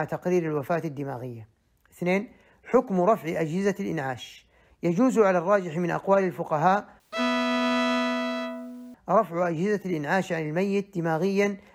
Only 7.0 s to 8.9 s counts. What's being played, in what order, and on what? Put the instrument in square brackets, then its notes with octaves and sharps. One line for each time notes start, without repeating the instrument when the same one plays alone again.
[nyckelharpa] B3 E5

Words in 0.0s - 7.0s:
تقرير الوفاة الدماغية. اثنين. حكم رفع أجهزة الإنعاش. يجوز على الراجح من أقوال الفقهاء